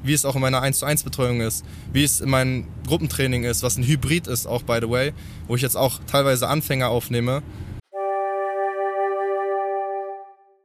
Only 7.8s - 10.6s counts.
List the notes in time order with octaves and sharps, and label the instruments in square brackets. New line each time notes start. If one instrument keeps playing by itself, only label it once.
[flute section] G4 D5 G5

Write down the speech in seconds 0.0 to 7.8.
Wie es auch in meiner 1 zu 1 Betreuung ist? Wie es in meinem Gruppentraining ist? Was ein Hybrid ist auch, by the way, wo ich jetzt auch teilweise Anfänger aufnehme.